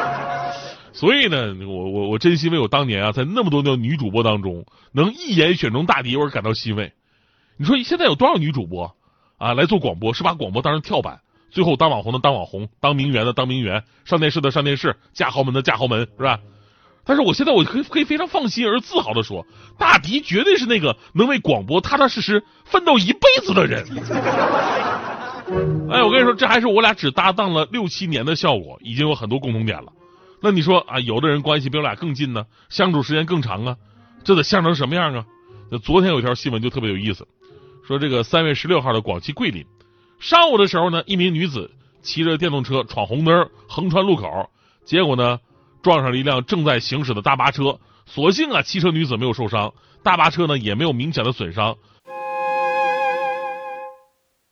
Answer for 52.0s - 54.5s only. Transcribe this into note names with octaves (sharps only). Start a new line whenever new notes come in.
C5 G#5